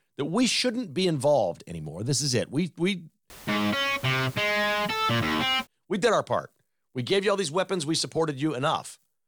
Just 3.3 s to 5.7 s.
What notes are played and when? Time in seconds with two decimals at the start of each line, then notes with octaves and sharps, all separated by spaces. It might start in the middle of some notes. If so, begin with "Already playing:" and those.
3.48 G#2
3.73 C#4
4.04 C3
4.37 G#3
4.90 A4
5.09 A#2
5.22 D#2
5.40 C4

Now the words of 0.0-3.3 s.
that we shouldn't be involved anymore. This is it. We we